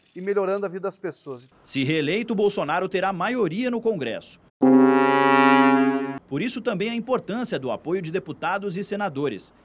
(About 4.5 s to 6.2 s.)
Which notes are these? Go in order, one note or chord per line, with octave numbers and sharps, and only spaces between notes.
C#3 C4 G4